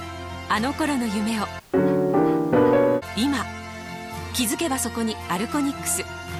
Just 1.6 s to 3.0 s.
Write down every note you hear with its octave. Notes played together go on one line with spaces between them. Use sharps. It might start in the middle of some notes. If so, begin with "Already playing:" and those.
D3 F#3 C#4 F#4
E3 A#3 D4 G4
B2 A#3 D4 B4
C#5